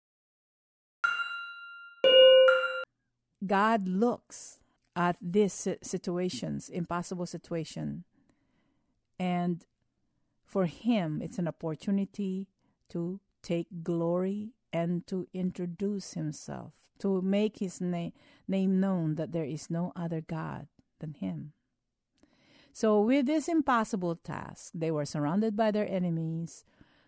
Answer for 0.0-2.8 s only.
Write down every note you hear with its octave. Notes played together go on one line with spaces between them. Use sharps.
F6
C5
F6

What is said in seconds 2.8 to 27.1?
God looks at these situations, impossible situation, and for Him, it's an opportunity to take glory and to introduce Himself, to make His na- name known that there is no other God than Him. So, with this impossible task, they were surrounded by their enemies.